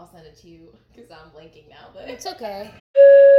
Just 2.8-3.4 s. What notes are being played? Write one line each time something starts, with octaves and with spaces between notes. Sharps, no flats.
C#5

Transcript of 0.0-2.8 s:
i'll send it to you because i'm blanking now but It's okay.